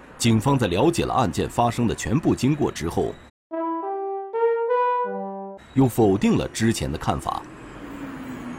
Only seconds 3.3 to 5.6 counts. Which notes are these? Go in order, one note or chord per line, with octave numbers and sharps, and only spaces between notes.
E4
G4
A#4
B4
G3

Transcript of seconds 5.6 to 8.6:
又否定了之前的看法。